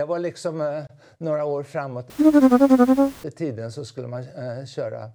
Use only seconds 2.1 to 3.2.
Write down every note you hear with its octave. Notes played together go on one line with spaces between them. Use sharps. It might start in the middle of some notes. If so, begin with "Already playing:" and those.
D4
D#4
D4
C4
B3
C#4
C4
B3
C4
C#4